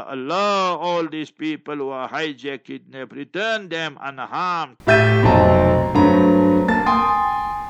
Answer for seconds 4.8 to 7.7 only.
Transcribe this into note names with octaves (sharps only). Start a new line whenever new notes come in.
A2 G4 E5 G6 A6 D#7
F1 B1 C4 F#4 A5 A#5
G2 F#3 A3 C4 A#5 B5
A#3 A5 A6
G5 G#5 C6 D#6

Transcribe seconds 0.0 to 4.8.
Allah, all these people who are hijacked, kidnapped, return them unharmed